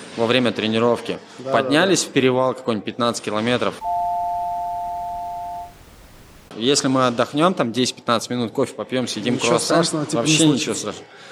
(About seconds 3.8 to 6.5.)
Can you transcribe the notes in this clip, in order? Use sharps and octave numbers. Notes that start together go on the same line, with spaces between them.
F5 A5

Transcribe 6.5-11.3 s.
Если мы отдохнем там 10-15 минут, кофе попьем, сидим ничего круассан, страшного, типа, вообще ничего страшного.